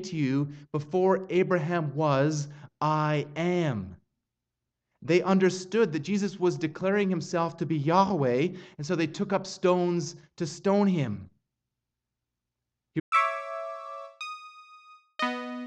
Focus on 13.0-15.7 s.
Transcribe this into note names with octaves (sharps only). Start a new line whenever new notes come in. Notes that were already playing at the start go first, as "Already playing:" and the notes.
C#5 E5 D6 E6
D#6
B3 D#5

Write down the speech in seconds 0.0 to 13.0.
to you, before Abraham was, I am. They understood that Jesus was declaring himself to be Yahweh, and so they took up stones to stone him. He